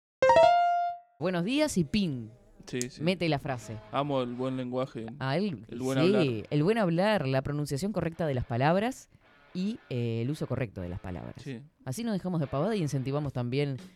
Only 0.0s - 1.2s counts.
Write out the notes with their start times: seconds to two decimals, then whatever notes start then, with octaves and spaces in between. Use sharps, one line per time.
0.22 C5
0.29 A#5
0.36 E5
0.43 F5